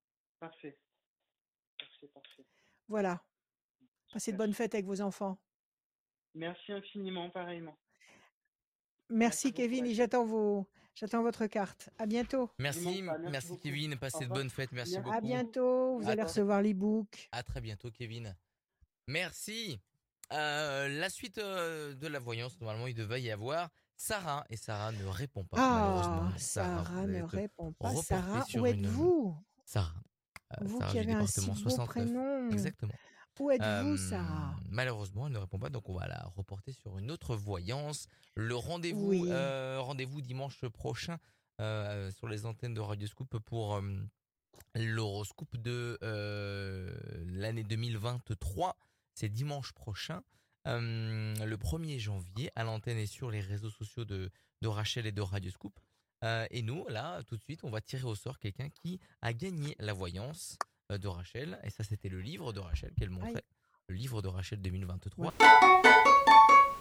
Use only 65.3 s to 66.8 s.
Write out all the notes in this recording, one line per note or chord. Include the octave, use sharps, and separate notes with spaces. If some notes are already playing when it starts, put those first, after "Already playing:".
A4 F#5 B5
F#4
A4 F#5 B5
C#5
A5 C#6
C#5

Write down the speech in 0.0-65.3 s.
Parfait. Parfait, parfait. Voilà. Passez de bonnes fêtes avec vos enfants. Merci infiniment, pareillement. Merci Kevin et j'attends vos j'attends votre carte. À bientôt. Merci, merci. Kevin, passez de bonnes fêtes, merci Bien. beaucoup. À bientôt, vous À allez recevoir l'e-book. À très bientôt, Kevin. Merci. Euh, la suite euh, de la voyance, normalement, il devait y avoir Sarah. Et Sarah ne répond pas, malheureusement. Ah, Sarah vous ne répond pas. Sarah, où une- êtes-vous? Sarah. Euh, Vous Sarah qui du avez un si département beau 69. prénom. Exactement. Où êtes-vous, Euh, Sarah? Malheureusement, elle ne répond pas, donc on va la reporter sur une autre voyance. Le rendez-vous, Oui. euh, rendez-vous dimanche prochain euh, sur les antennes de Radio Scoop pour euh, l'horoscope de l'année 2023. C'est dimanche prochain, le 1er janvier, à l'antenne et sur les réseaux sociaux de, de Rachel et de Radio Scoop. Et nous, là, tout de suite, on va tirer au sort quelqu'un qui a gagné la voyance de Rachel. Et ça, c'était le livre de Rachel qu'elle montrait. Aïe. Le livre de Rachel 2023.